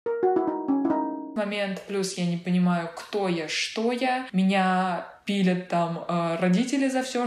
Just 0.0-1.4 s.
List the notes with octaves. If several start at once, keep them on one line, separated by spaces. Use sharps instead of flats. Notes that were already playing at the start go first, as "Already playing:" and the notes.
A#4
F#4
E4
D#4
C#4
E4
D#4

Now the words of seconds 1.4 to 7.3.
момент, плюс я не понимаю, кто я, что я. Меня пилят там э, родители за все,